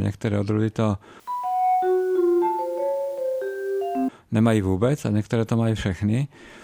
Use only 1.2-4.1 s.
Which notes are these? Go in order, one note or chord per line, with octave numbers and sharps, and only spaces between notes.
B5
F#5
F#4
F4
A5
C5
C#5
C5
G4
F5
C4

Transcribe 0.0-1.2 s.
Některé odrůdy to